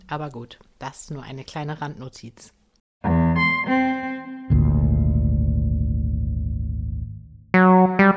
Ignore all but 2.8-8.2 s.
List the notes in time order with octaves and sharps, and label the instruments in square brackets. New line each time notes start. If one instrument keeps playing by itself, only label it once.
[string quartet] E2
C6
C4
[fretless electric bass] G#1 D2 A#2
[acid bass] F#3
G3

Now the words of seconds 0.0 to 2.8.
Aber gut, das ist nur eine kleine Randnotiz.